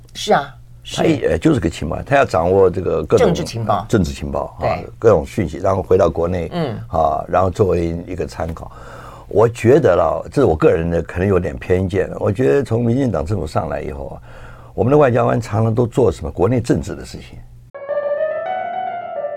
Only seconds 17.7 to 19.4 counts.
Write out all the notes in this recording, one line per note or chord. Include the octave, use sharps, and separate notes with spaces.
C#5
D5
D5
D#5
E5
F#5
F5
F#5
F5
E5
D5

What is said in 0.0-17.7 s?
是啊，他也就是个情报员，他要掌握这个各种政治情报、政治情报啊，各种讯息，然后回到国内，嗯，啊，然后作为一个参考。我觉得了，这是我个人的可能有点偏见，我觉得从民进党政府上来以后啊，我们的外交官常常都做什么国内政治的事情。